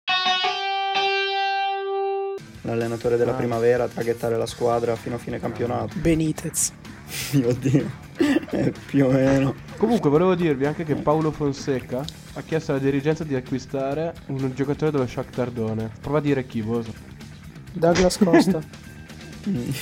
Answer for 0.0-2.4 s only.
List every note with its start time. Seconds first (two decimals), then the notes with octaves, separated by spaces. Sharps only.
0.09 F#4
0.27 F#4
0.44 G4
0.96 G4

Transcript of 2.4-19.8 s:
l'allenatore della Ah. primavera, a traghettare la squadra fino a fine campionato. Benitez. Mio Dio, più o meno. Comunque volevo dirvi anche che Paolo Fonseca ha chiesto alla dirigenza di acquistare un giocatore dello Shakhtar Done. Prova a dire chi, Boso. Douglas Costa.